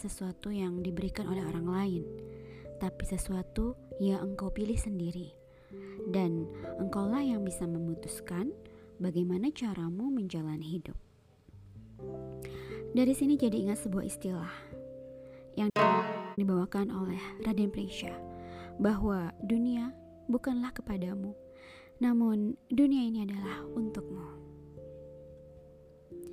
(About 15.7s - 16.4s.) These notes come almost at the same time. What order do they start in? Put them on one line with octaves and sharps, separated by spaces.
G#3 A3 F#3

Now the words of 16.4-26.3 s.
dibawakan oleh Raden Prisha bahwa dunia bukanlah kepadamu, namun dunia ini adalah untukmu.